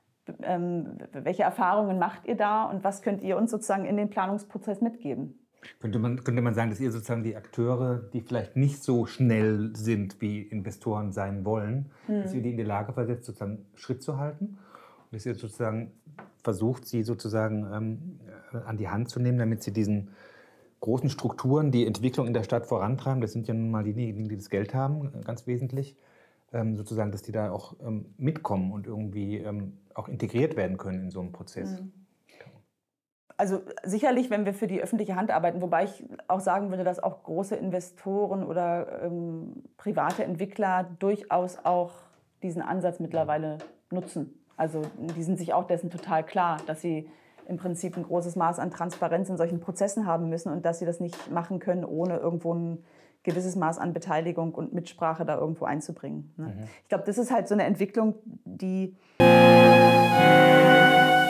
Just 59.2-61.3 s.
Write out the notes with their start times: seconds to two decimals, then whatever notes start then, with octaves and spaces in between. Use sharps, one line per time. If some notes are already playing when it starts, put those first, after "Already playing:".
Already playing: A#2 F3 C4 G#5
60.15 D#3 F#3 C4 F#5
60.67 F#5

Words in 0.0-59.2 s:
Ähm, welche Erfahrungen macht ihr da und was könnt ihr uns sozusagen in den Planungsprozess mitgeben? Könnte man, könnte man sagen, dass ihr sozusagen die Akteure, die vielleicht nicht so schnell sind, wie Investoren sein wollen, mhm. dass ihr die in die Lage versetzt, sozusagen Schritt zu halten? Und dass ihr sozusagen versucht, sie sozusagen ähm, an die Hand zu nehmen, damit sie diesen großen Strukturen, die Entwicklung in der Stadt vorantreiben, das sind ja nun mal diejenigen, die das Geld haben, ganz wesentlich, ähm, sozusagen, dass die da auch ähm, mitkommen und irgendwie ähm, auch integriert werden können in so einem Prozess. Mhm. Also sicherlich, wenn wir für die öffentliche Hand arbeiten, wobei ich auch sagen würde, dass auch große Investoren oder ähm, private Entwickler durchaus auch diesen Ansatz mittlerweile nutzen. Also die sind sich auch dessen total klar, dass sie im Prinzip ein großes Maß an Transparenz in solchen Prozessen haben müssen und dass sie das nicht machen können, ohne irgendwo ein gewisses Maß an Beteiligung und Mitsprache da irgendwo einzubringen. Ne? Mhm. Ich glaube, das ist halt so eine Entwicklung, die